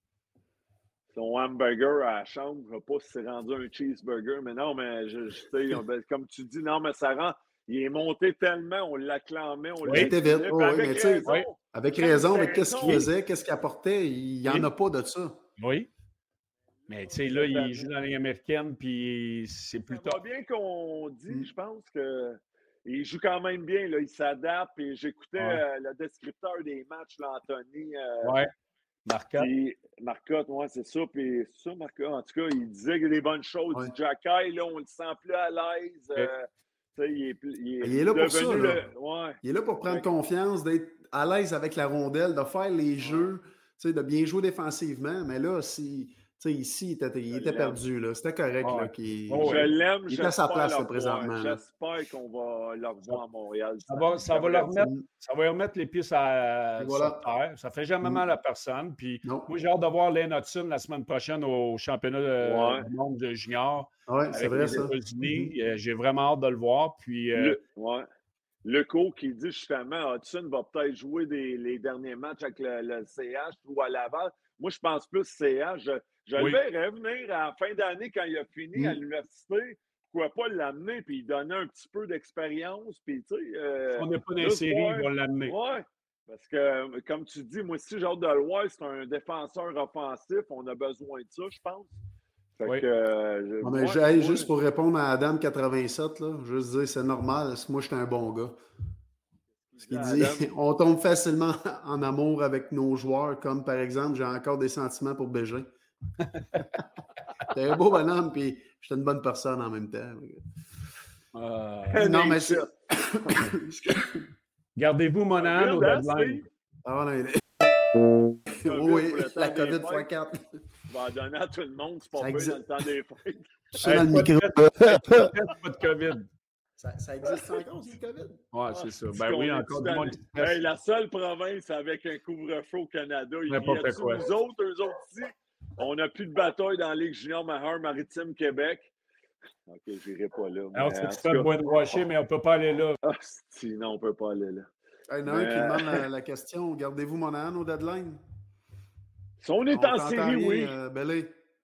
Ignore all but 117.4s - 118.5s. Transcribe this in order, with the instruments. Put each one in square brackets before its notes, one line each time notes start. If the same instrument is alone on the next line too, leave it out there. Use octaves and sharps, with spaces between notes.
[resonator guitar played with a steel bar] D5 E5
[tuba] A#2